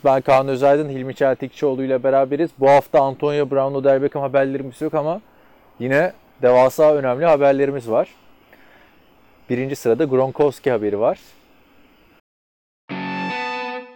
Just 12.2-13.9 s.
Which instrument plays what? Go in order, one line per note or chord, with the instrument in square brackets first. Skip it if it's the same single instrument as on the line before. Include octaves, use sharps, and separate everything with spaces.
[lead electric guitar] C#3 F#3 [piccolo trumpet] A5
[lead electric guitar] B3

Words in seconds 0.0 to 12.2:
Ben Kaan Özaydın, Hilmi Çeltikçioğlu ile beraberiz. Bu hafta Antonio Brown, Odell Beckham haberlerimiz yok ama yine devasa önemli haberlerimiz var. Birinci sırada Gronkowski haberi var.